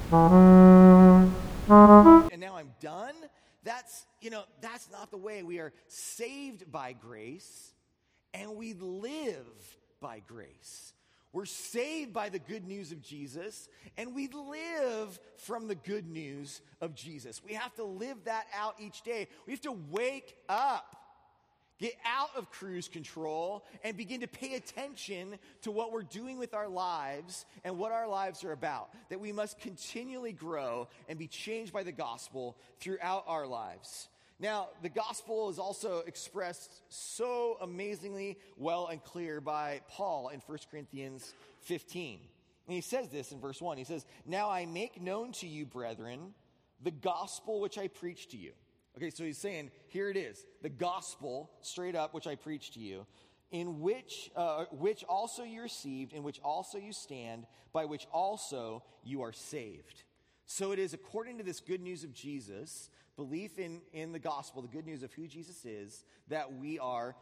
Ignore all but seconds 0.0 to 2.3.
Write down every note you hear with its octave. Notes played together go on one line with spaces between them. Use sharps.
E3
F#3
G#3
G#3
E4